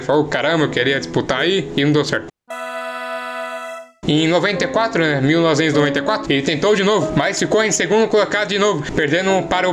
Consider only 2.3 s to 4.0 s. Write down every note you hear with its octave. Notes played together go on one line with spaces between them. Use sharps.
B3 E5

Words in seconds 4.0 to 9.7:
Em 94, né? 1994, ele tentou de novo, mas ficou em segundo colocado de novo, perdendo para o